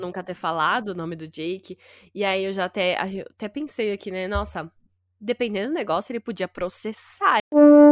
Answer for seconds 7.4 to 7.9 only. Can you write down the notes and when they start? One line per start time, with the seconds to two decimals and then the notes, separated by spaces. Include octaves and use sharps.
7.54 D4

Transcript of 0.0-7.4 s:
nunca ter falado o nome do Jake, e aí eu já até, até pensei aqui, né, nossa, dependendo do negócio, ele podia processar